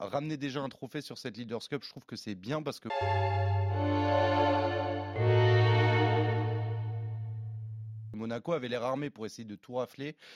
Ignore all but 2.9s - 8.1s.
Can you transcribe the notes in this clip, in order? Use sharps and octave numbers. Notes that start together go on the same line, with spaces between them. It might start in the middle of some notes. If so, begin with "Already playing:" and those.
Already playing: G#4 C#5 F5 A5
G2
D4 F4 A4 C#5 F#5
A2 A#3 D#4 F#4 A4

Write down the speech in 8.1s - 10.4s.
Monaco avait l'air armé pour essayer de tout rafler.